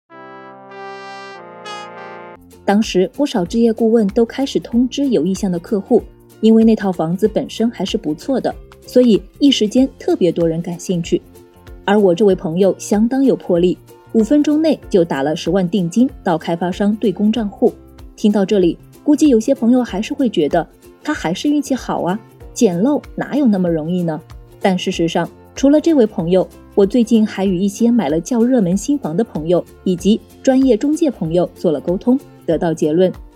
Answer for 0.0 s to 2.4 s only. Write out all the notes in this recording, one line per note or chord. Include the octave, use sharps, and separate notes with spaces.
C3 G3 E4
G4
A#2 F3 G#3
G#4
G4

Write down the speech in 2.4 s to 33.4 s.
当时不少置业顾问都开始通知有意向的客户，因为那套房子本身还是不错的，所以一时间特别多人感兴趣。而我这位朋友相当有魄力，五分钟内就打了十万定金到开发商对公账户。听到这里，估计有些朋友还是会觉得他还是运气好啊，捡漏哪有那么容易呢？但事实上，除了这位朋友，我最近还与一些买了较热门新房的朋友以及专业中介朋友做了沟通，得到结论，